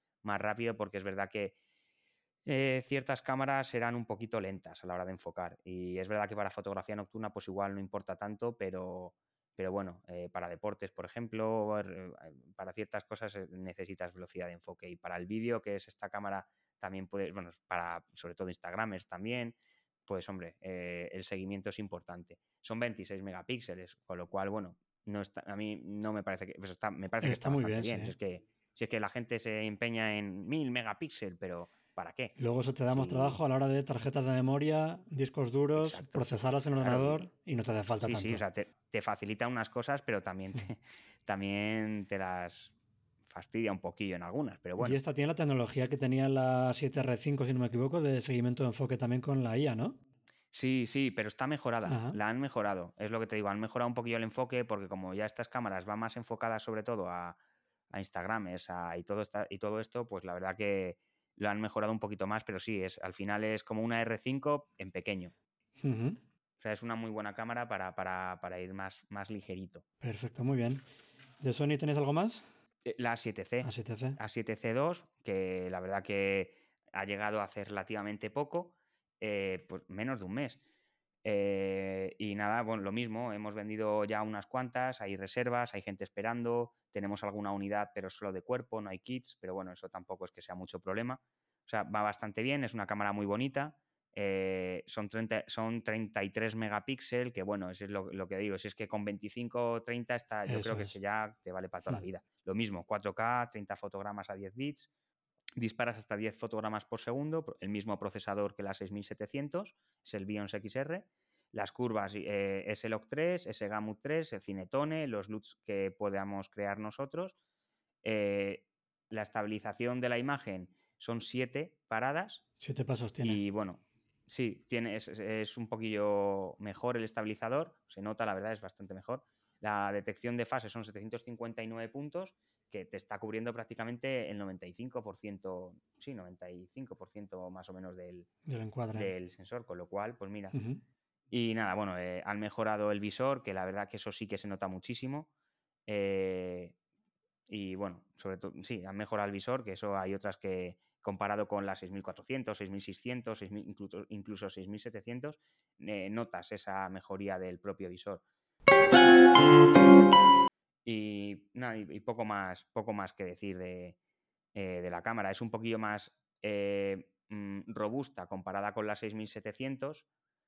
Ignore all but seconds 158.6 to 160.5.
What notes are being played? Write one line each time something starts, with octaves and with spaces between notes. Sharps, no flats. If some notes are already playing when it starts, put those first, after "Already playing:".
G4 C#5
C4 F4 F#5 G#5
D3 F4 C6
G3 C#4 F4 C5
B5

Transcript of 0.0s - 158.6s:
más rápido porque es verdad que eh, ciertas cámaras serán un poquito lentas a la hora de enfocar y es verdad que para fotografía nocturna pues igual no importa tanto, pero, pero bueno, eh, para deportes, por ejemplo, eh, para ciertas cosas necesitas velocidad de enfoque y para el vídeo, que es esta cámara, también puede, bueno, para sobre todo Instagramers también, pues hombre, el seguimiento es importante. Son 26 megapíxeles, con lo cual, bueno, no está, a mí no me parece que. Pues está, me parece que está, muy bien. Si, es que, si es que la gente se empeña en mil megapíxeles, pero ¿para qué? Luego eso te da más trabajo a la hora de tarjetas de memoria, discos duros, procesarlas en el ordenador y no te hace falta tanto. Sí, o sea, te, facilita unas cosas, pero también te, también te las fastidia un poquillo en algunas, pero bueno. Y esta tiene la tecnología que tenía la 7R5, si no me equivoco, de seguimiento de enfoque también con la IA, ¿no? Sí, sí, pero está mejorada. La han mejorado. Es lo que te digo, han mejorado un poquillo el enfoque porque como ya estas cámaras van más enfocadas sobre todo a, a Instagrams y, todo y todo esto, pues la verdad que lo han mejorado un poquito más, pero sí, es, al final es como una R5 en pequeño. O sea, es una muy buena cámara para, para, para, ir más, más ligerito. Perfecto, muy bien. ¿De Sony tenéis algo más? Eh, la A7C. A7C. A7C2, que la verdad que ha llegado a hacer relativamente poco eh, pues menos de un mes. Eh, y nada, bueno, lo mismo, hemos vendido ya unas cuantas, hay reservas, hay gente esperando, tenemos alguna unidad, pero solo de cuerpo, no hay kits, pero bueno, eso tampoco es que sea mucho problema. O sea, va bastante bien, es una cámara muy bonita, eh, son, 30, son 33 megapíxeles, que bueno, eso es lo, que digo, si es que con 25 o 30 está, yo creo que ya te vale para toda la hmm. vida. Lo mismo, 4K, 30 fotogramas a 10 bits, disparas hasta 10 fotogramas por segundo, el mismo procesador que la 6700, es el Bions XR. Las curvas eh, es el 3 ese Gamut 3, el Cinetone, los LUTs que podamos crear nosotros. Eh, la estabilización de la imagen son 7 paradas. 7 pasos tiene. Y bueno, sí, tiene, es, es, un poquillo mejor el estabilizador, se nota, la verdad, es bastante mejor. La detección de fase son 759 puntos que te está cubriendo prácticamente el 95%, sí, 95% más o menos del, del, del, sensor, con lo cual, pues mira. Y nada, bueno, eh, han mejorado el visor, que la verdad que eso sí que se nota muchísimo. Eh, y bueno, sobre todo, sí, han mejorado el visor, que eso hay otras que, comparado con las 6400, 6600, incluso, incluso 6700, eh, notas esa mejoría del propio visor.